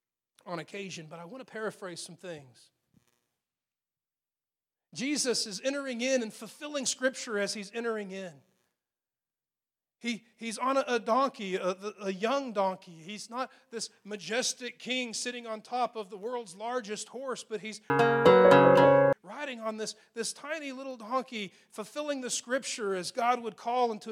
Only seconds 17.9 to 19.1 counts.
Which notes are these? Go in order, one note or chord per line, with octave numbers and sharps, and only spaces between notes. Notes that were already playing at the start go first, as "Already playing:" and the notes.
Already playing: C#3 A#4
A#3
F#3 B4
C#5
C#3
C5
C#3
C#5